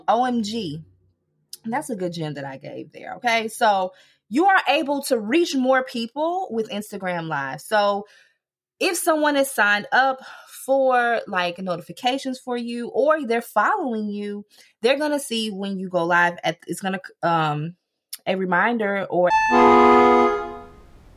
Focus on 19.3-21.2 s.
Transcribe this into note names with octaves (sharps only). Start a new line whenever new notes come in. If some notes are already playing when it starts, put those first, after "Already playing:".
Already playing: A5
B3 F4 G#4